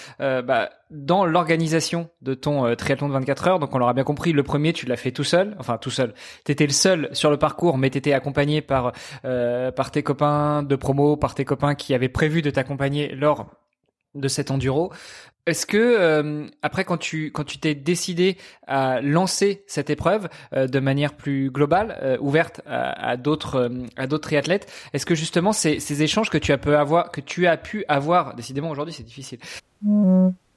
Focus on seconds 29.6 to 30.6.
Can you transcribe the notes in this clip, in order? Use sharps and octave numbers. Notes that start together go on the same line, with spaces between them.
G#3
F#3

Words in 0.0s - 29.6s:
euh, bah, dans l'organisation de ton triathlon de 24 heures. Donc on l'aura bien compris, le premier tu l'as fait tout seul, enfin tout seul. T'étais le seul sur le parcours, mais t'étais accompagné par par tes copains de promo, par tes copains qui avaient prévu de t'accompagner lors de cet enduro. Est-ce que euh, après quand tu quand tu t'es décidé à lancer cette épreuve euh, de manière plus globale, euh, ouverte à, d'autres à d'autres triathlètes, est-ce que justement ces, échanges que tu as pu avoir que tu as pu avoir, décidément aujourd'hui c'est difficile,